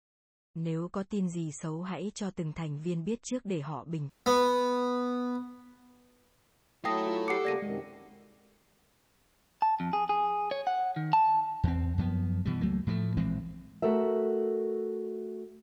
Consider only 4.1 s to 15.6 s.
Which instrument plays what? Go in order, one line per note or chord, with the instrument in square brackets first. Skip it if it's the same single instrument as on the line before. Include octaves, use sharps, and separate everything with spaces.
[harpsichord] B3
[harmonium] F#3 E4 [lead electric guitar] A3 A4 [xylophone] G5 D#6 A#6
[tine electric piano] F4
[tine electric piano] G4 F#5 D6 [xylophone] C7 C#7
[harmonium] C#3 G3 A#3 [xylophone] D5 A#6 D#7
[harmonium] F#2 C3 D#3 [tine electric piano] G#3
[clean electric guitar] A5
F2
G#4
G#4
C#5
F#5
D#3
A5
[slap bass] E2 C4
F#2 F3 B3
B2 E3 G3
C#2 F#3 A3 A#3
A2 F3 F#3 A3
A#1 E3 G#3 C4
[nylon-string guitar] A3 F#4 A4 A#4 E5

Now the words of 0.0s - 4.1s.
Nếu có tin gì xấu hãy cho từng thành viên biết trước để họ bình